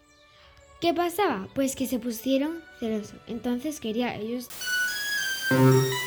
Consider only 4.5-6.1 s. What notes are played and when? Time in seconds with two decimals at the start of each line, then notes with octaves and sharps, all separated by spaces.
4.61 F#6
4.88 G#6
5.18 G6
5.51 C3
5.72 A#6
5.92 B5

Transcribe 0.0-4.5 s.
¿Qué pasaba? Pues que se pusieron celosos, entonces quería ellos